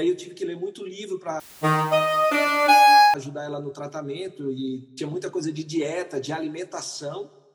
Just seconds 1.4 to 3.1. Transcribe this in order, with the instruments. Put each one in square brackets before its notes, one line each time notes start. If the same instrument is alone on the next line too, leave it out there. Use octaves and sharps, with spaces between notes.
[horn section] D#3
D#5
D4
G#5